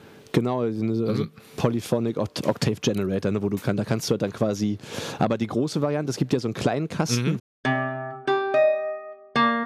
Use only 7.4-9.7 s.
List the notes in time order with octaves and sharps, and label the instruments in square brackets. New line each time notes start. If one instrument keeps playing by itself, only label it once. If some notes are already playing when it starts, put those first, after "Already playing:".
[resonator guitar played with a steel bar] C3
G4
D#5
A#3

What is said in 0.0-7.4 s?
Genau, also mhm. Polyphonic Octave Generator, ne, wo du kann, da kannst du halt dann quasi, aber die große Variante, es gibt ja so einen kleinen Kasten, mhm.